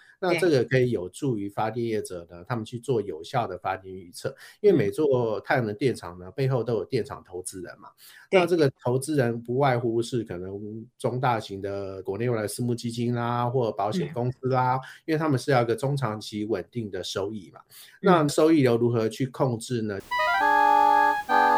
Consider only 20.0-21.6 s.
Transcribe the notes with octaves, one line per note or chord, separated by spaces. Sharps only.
B5
D#5
F5
G5
D4 G#4 G#5
B3 D4 G#4 G5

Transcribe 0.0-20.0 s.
那这个可以有助于发电业者呢，他们去做有效的发电预测，因为每座太阳能电厂呢，背后都有电厂投资人嘛。那这个投资人不外乎是可能中大型的国内外的私募基金啦，或保险公司啦，因为他们是要一个中长期稳定的收益嘛。那收益流如何去控制呢？